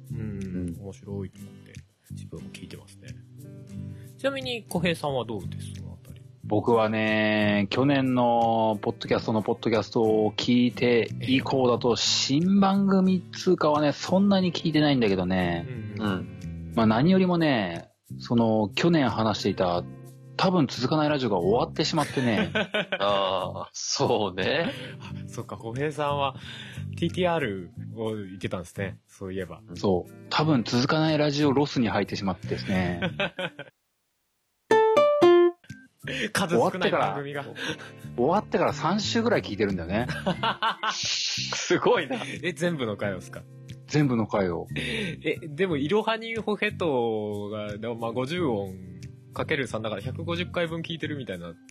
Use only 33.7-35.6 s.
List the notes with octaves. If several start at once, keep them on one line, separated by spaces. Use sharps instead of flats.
A4
D5
F4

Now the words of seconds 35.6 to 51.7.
数少ない番組が。終わってから3週ぐらい聞いてるんだよね。すごいな。え、全部の回をですか？全部の回を。え、でも、イロハニーホヘトが、でもまあ50音 かける3だから150回分聞いてるみたいな